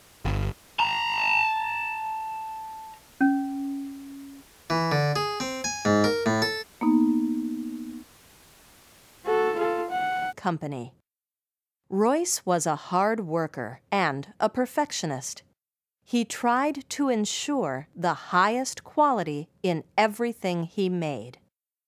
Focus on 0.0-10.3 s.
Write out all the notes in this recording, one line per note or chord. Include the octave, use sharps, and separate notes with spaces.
G1
A5 A#5
C#4
E3
D3
G#4
C4
G#5
G#2
A#4
A2
A4
A#3 B3 D#4
F#4 A4
F4 A4
F#5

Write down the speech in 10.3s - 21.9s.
company. Royce was a hard worker and a perfectionist. he tried to ensure the highest quality in everything he made.